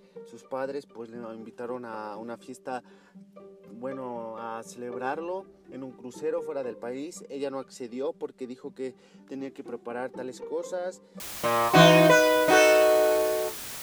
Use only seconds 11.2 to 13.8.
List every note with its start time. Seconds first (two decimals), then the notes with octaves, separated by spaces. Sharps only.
11.44 A#2
11.73 E3 D#4 F#4
12.09 B4
12.48 D#4 F#4 A4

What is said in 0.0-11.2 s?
sus padres pues le invitaron a una fiesta, bueno, a celebrarlo en un crucero fuera del país. Ella no accedió porque dijo que tenía que preparar tales cosas.